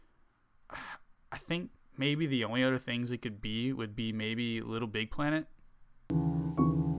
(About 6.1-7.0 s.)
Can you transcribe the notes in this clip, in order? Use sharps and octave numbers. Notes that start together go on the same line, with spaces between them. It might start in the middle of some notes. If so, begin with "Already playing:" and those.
Already playing: D#2 C#3 E3
D#2 C#3 E3 C#6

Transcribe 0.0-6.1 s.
I think maybe the only other things it could be would be maybe LittleBigPlanet.